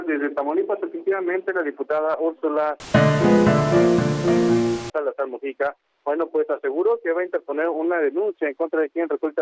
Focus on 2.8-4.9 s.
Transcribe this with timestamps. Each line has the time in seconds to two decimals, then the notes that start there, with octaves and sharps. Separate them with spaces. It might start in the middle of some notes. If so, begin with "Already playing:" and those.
2.94 D3 D#5
3.20 F3 G#3 B3
3.46 D3 E5
3.71 F3 A#3 D5
3.98 D3
4.24 F3 A#3
4.48 A#2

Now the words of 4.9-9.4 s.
Salazar Mojica, bueno, pues aseguró que va a interponer una denuncia en contra de quien resulte